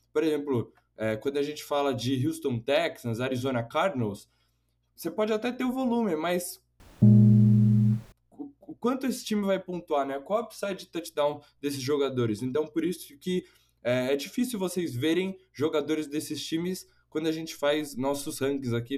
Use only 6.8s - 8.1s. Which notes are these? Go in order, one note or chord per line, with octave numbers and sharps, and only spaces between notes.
A#2 G#3